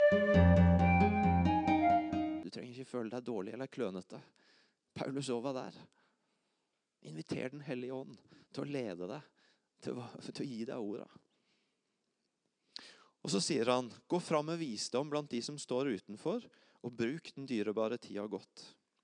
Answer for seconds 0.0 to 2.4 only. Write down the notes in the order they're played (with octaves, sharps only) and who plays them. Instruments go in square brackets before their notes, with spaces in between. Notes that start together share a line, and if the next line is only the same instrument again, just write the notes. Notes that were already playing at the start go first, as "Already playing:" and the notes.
Already playing: [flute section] D5
[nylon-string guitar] G#3
F2
F2
[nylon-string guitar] F2 [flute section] G5
[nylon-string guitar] G#3
[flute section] G5
[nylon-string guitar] F2
[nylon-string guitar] D#4 [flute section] G#5
[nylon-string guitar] D#4 [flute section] G5
[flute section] F5
[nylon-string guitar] D#4
D#4